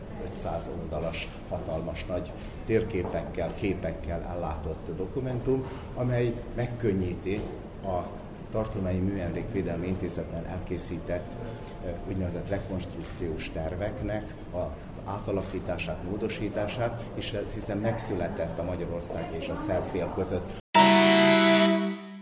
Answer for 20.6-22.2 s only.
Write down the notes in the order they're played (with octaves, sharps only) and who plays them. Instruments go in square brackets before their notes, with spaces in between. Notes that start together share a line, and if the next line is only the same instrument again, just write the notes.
[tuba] G3 [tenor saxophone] E4 [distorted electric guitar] F#4 A5 [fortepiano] A#5